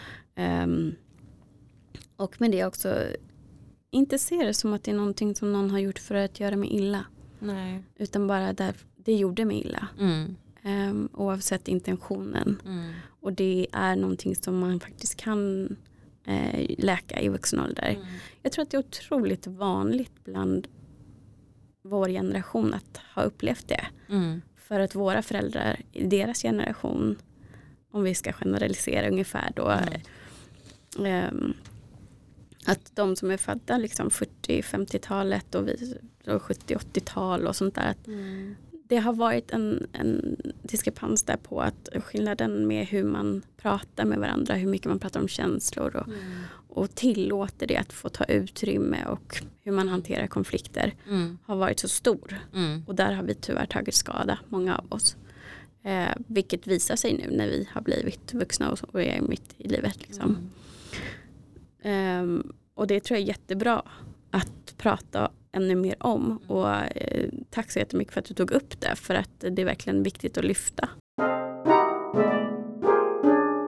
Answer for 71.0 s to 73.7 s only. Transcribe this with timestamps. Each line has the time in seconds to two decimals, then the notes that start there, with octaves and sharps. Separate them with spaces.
71.18 C4 A4 D#5 F5
71.65 D#4 E4 F#4 G4 F#5 A#5
72.14 G#3 A3 B3 D5 E5
72.28 D5
72.82 F4 G4 G#4 A#4 C5
73.23 C#4 D4 G#4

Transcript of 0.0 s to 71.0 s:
Ehm, och med det också inte se det som att det är någonting som någon har gjort för att göra mig illa. Nej. Utan bara där det gjorde mig illa. Mm. Um, oavsett intentionen. Mm. Och det är någonting som man faktiskt kan eh, läka i vuxen ålder. Mm. Jag tror att det är otroligt vanligt bland vår generation att ha upplevt det. Mm. För att våra föräldrar i deras generation, om vi ska generalisera ungefär då, Mm. ehm, att de som är födda liksom 40-50-talet och vi och 70-80-tal och sånt där, Mm. det har varit en, en diskrepans där på att skillnaden med hur man pratar med varandra, hur mycket man pratar om känslor och, Mm. och tillåter det att få ta utrymme och hur man hanterar konflikter Mm. har varit så stor. Mm. Och där har vi tyvärr tagit skada, många av oss. Eh, vilket visar sig nu när vi har blivit vuxna och, är mitt i livet. Liksom. Ehm, och det tror jag är jättebra att prata ännu mer om. Och eh, tack så jättemycket för att du tog upp det. För att det är verkligen viktigt att lyfta.